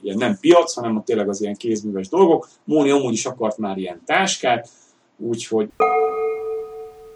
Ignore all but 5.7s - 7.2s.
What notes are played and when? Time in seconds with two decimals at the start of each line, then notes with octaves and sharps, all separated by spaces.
5.80 A4 F#5